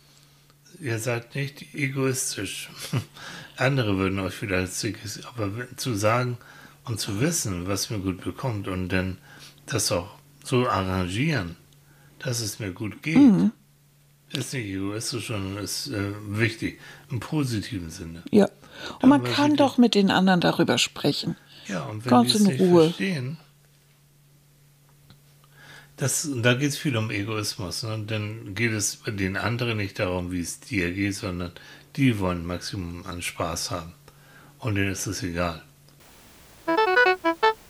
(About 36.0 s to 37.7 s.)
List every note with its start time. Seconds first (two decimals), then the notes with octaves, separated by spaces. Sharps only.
36.68 E4
36.77 A4
36.86 F#4
36.96 B4
37.06 F#4
37.24 E4
37.43 A4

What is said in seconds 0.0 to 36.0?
Ihr seid nicht egoistisch. Andere würden euch vielleicht, aber zu sagen und zu wissen, was mir gut bekommt und dann das auch so arrangieren, dass es mir gut geht, ist nicht egoistisch, sondern ist äh, wichtig, im positiven Sinne. Ja. Und man Aber kann doch mit den anderen darüber sprechen. Ja, und wenn Ganz die es nicht Ruhe. verstehen, das, da geht es viel um Egoismus. Ne? Dann geht es den anderen nicht darum, wie es dir geht, sondern die wollen Maximum an Spaß haben. Und denen ist es egal,